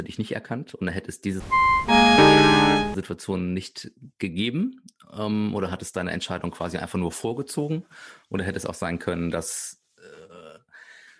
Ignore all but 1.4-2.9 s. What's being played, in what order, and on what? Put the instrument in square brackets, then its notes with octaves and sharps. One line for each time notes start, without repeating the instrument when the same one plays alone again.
[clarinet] C6
[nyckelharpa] G#3 G#5 [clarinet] A#3 [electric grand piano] A#5
[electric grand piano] D3 D#4 G4 [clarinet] D4